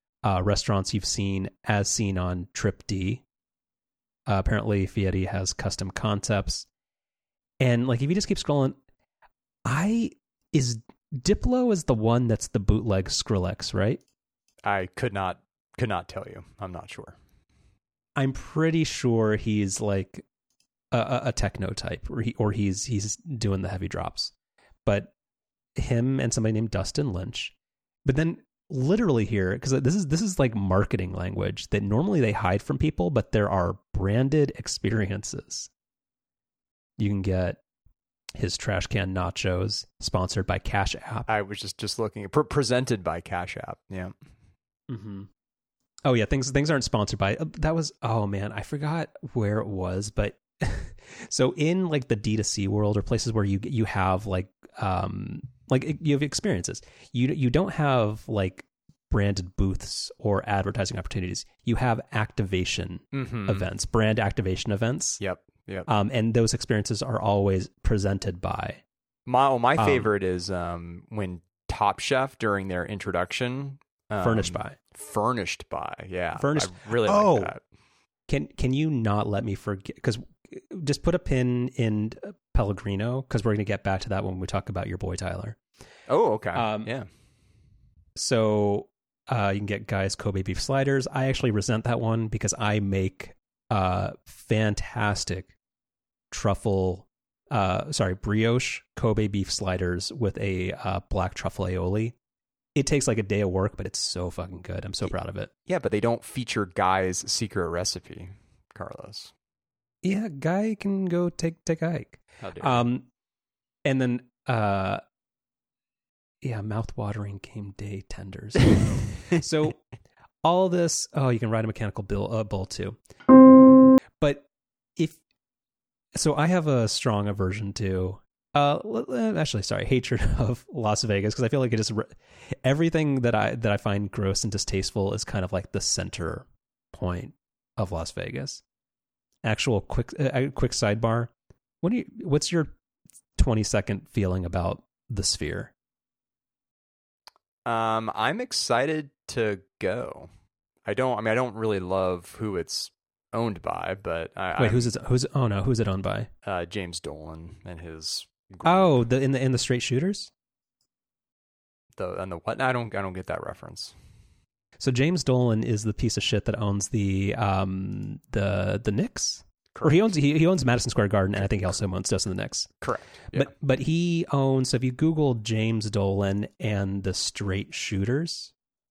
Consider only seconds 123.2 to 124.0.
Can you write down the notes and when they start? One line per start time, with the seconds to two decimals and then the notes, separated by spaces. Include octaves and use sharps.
123.29 C4